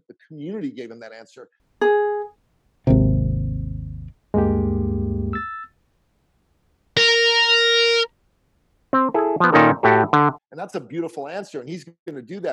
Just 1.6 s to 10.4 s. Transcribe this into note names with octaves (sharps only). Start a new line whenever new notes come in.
G#4
G#1 D#2 C3
D2 G2 G#3 A#3 G4
E6 A6
A#4
C4
E4 G#4 A4
F3 B3
A#2 D#3 C#4 D#4 A4 A#4
A2 F#4 G4 A4
D3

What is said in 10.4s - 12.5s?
And that's a beautiful answer. And he's going to do that.